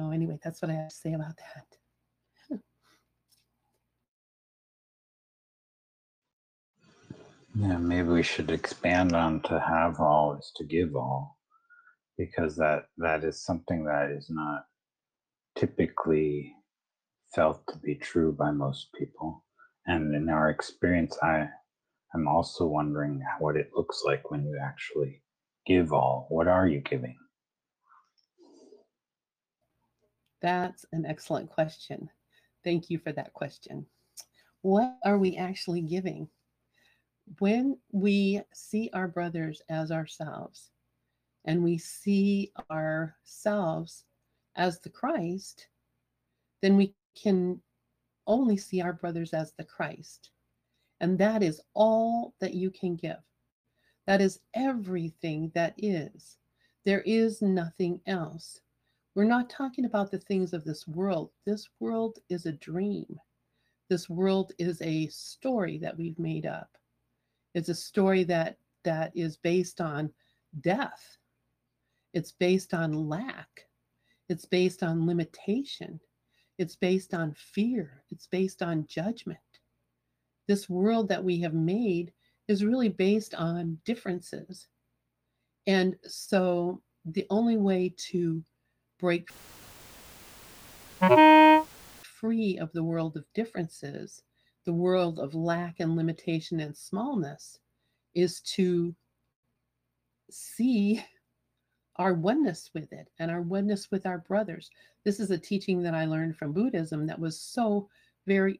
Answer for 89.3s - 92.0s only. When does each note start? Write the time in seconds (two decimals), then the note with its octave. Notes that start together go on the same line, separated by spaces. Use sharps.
91.02 F#3
91.09 B2
91.16 D#4